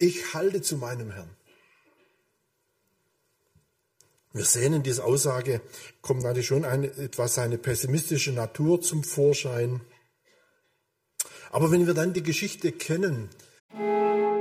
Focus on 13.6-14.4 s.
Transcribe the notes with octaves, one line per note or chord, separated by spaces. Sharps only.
A3 G#4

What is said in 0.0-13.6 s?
Ich halte zu meinem Herrn. Wir sehen in dieser Aussage, kommt natürlich schon eine, etwas seine pessimistische Natur zum Vorschein. Aber wenn wir dann die Geschichte kennen,